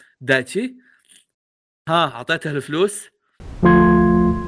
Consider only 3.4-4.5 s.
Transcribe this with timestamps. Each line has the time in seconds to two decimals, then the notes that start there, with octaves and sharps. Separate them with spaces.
3.63 D2 F3 A3 F4 C6 G#6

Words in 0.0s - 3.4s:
دايتشي ها اعطيته الفلوس.